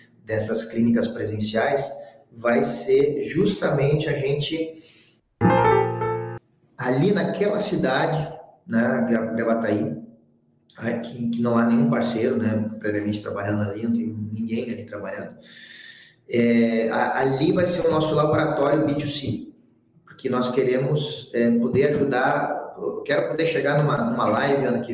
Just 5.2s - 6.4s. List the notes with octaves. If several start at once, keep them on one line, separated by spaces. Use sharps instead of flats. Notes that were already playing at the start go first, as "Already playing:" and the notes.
A#2 F3
C5
A#4
A4
G4
A4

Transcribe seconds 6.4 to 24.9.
ali naquela cidade né, Gravataí, que, que não há nenhum parceiro, né, previamente trabalhando ali, não tem ninguém ali trabalhando. É, ali vai ser o nosso laboratório B2C, porque nós queremos é, poder ajudar, eu quero poder chegar numa, numa live ano que